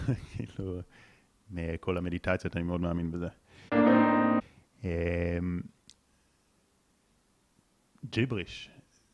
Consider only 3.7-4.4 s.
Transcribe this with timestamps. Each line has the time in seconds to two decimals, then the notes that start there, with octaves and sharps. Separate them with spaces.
3.72 A2 A#3 D4
3.86 C4 D#4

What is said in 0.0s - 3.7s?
כאילו, מכל המדיטציות, אני מאוד מאמין בזה.